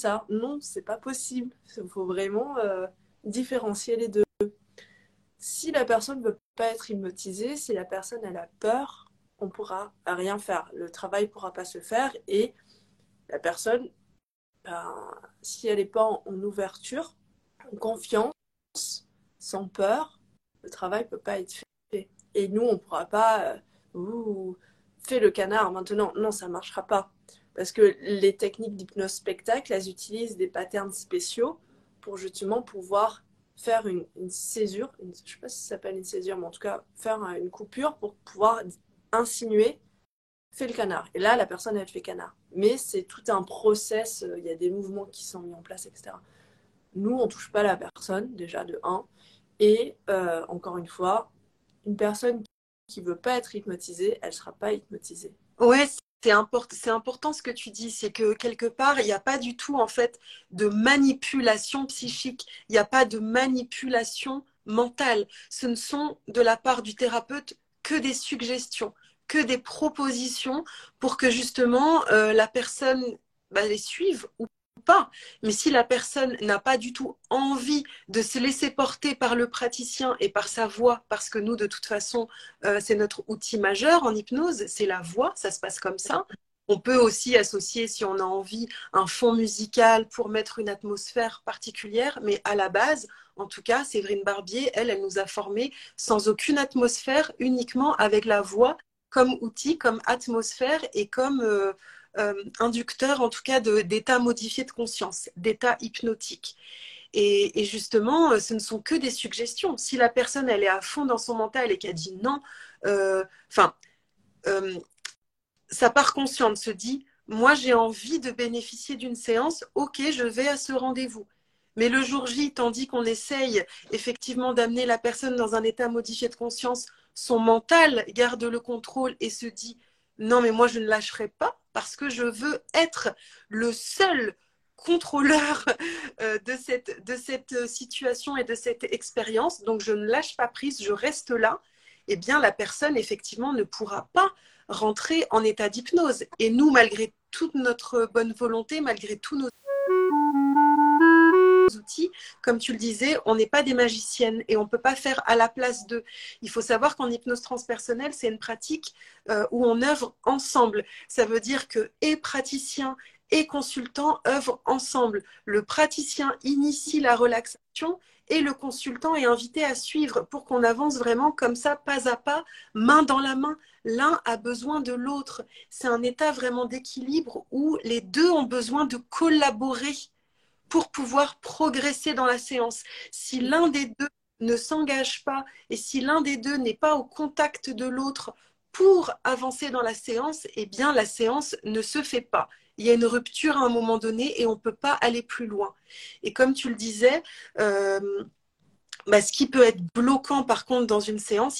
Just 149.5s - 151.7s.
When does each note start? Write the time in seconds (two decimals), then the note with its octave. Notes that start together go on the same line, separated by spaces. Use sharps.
149.66 C#5
149.88 F#4
150.11 D4
150.33 C#4
150.55 D4
150.77 D4
150.99 E4
151.32 F#4